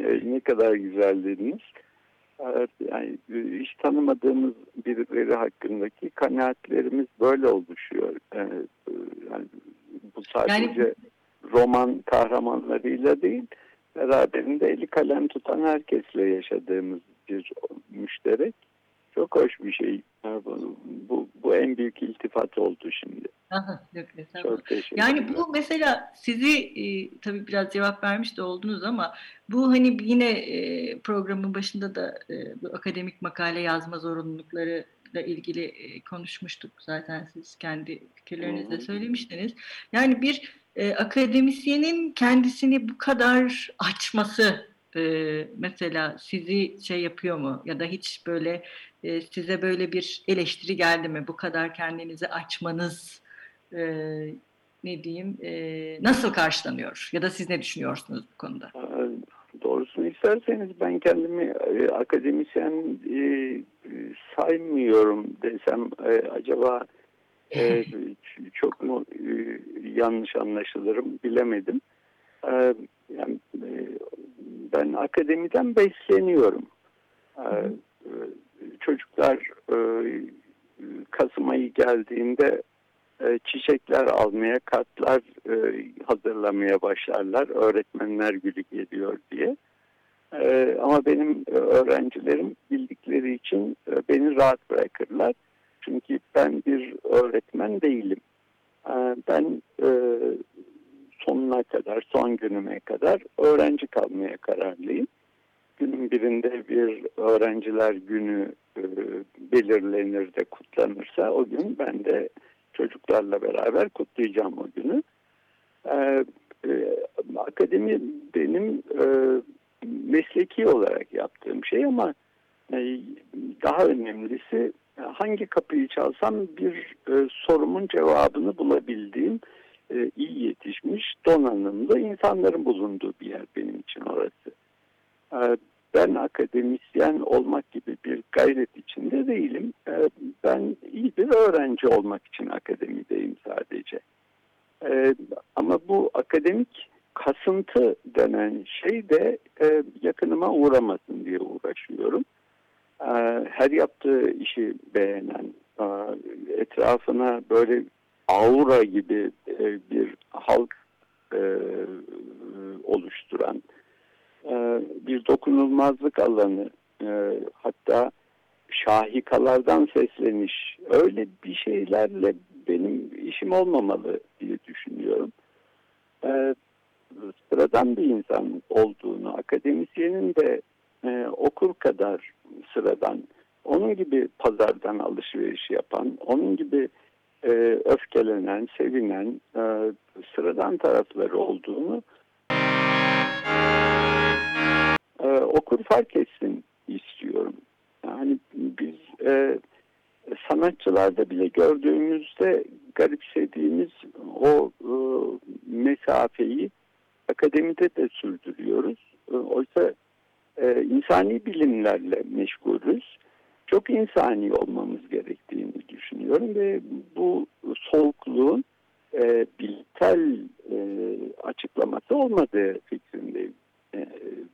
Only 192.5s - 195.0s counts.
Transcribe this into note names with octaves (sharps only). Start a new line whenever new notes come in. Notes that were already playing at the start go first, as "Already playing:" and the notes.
Already playing: C3 D#3 G3 C4 D#4
C#5
D#2 D#3 G#3 C#4 F5
G#5
D#2 D#3 A#3 C#4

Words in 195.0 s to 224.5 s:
okur fark etsin istiyorum. Yani biz e, sanatçılarda bile gördüğümüzde garipsediğimiz o e, mesafeyi akademide de sürdürüyoruz. E, oysa e, insani bilimlerle meşgulüz. Çok insani olmamız gerektiğini düşünüyorum ve bu soğukluğun e, bilimsel e, açıklaması olmadığı fikrindeyim. E,